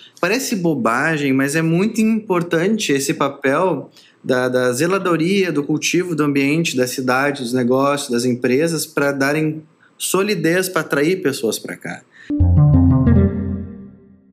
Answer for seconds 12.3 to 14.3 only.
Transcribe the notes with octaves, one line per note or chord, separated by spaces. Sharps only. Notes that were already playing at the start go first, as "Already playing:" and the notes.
Already playing: D4
F2
D3
F2 C4
C3
F2 A#3
G3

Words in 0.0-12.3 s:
Parece bobagem, mas é muito importante esse papel da, da zeladoria, do cultivo do ambiente, da cidade, dos negócios, das empresas, para darem solidez para atrair pessoas para cá